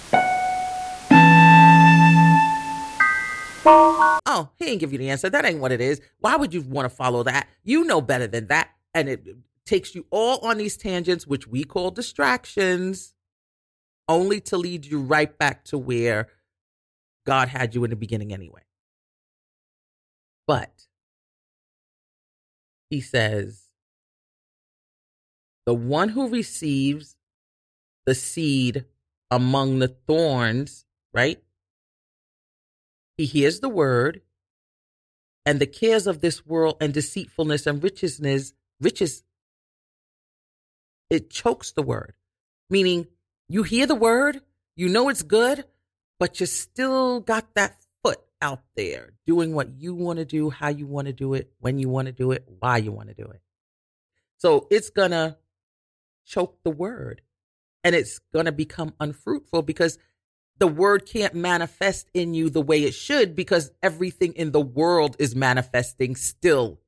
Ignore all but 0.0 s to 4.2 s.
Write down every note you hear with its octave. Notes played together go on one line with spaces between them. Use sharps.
F#5
E3 C#4 A5
D#6 G6 B6 C7
E4 D#5 A#5 C6 D6
A#5 C#6 F#6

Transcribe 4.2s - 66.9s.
oh, he ain't give you the answer. That ain't what it is. Why would you want to follow that? You know better than that. And it takes you all on these tangents, which we call distractions only to lead you right back to where God had you in the beginning anyway. But he says, the one who receives the seed among the thorns, right? He hears the word and the cares of this world and deceitfulness and richness, riches, it chokes the word, meaning you hear the word, you know it's good, but you still got that foot out there doing what you want to do, how you want to do it, when you want to do it, why you want to do it. So it's going to choke the word and it's going to become unfruitful because the word can't manifest in you the way it should because everything in the world is manifesting still